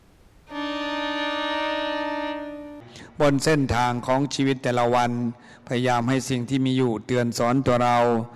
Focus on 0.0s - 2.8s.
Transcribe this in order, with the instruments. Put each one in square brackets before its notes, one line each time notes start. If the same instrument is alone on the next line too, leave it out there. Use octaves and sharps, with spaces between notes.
[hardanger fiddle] D4 D#4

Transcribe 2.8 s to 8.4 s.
บนเส้นทางของชีวิตแต่ละวันพยายามให้สิ่งที่มีอยู่เตือนสอนตัวเรา